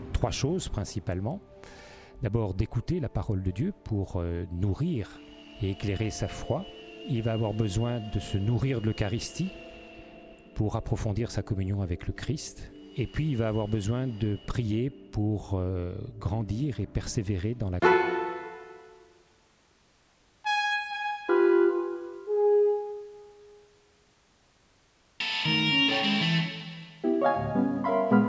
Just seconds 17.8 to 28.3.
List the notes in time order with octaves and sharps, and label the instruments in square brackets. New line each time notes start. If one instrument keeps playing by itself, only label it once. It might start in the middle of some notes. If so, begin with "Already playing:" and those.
[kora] F4 F#4 A4 B4
[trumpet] G#5
G#5
[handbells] F4 G4 F6 [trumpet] B4
[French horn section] G#4
[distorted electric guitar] B3 A4
[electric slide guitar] D#3 A3 [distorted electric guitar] A#4
[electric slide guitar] C#4
[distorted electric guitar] B2 G3 [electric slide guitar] A4 C#5 G5
[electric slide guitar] G#3 [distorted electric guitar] C4 E4
[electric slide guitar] E3 [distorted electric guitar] A3
[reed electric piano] B3 E4 G4
C#5 D#5 F5 G#5
D2 A2
G3 B3 C#4
A#4 C#5 E5 F5 B5 C6
A#2 G#3 B3 B5 F6